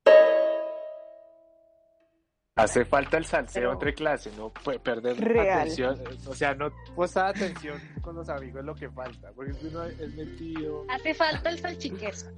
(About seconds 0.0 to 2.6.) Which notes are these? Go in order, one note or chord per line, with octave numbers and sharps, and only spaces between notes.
E4 C#5 D#5